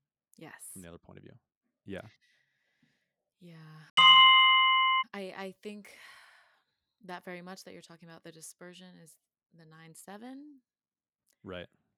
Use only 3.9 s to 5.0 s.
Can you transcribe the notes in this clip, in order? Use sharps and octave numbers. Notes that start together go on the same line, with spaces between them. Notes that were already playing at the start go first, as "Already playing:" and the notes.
C6 D#6 C7 F#7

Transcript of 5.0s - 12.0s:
I I think that very much that you're talking about the dispersion is the nine seven, right.